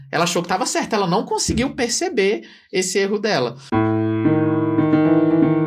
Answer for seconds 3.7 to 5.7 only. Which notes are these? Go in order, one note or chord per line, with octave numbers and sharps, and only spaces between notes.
A2
D#3
D#3
D#3
E3
E3
D#3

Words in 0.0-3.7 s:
Ela achou que tava certo, ela não conseguiu perceber esse erro dela.